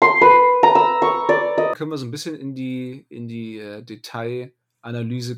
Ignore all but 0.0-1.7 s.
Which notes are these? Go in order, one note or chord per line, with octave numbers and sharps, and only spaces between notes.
C6
B4
A#5
E6
C#6
D5
D#5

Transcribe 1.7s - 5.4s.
können wir so ein bisschen in die, in die äh, Detailanalyse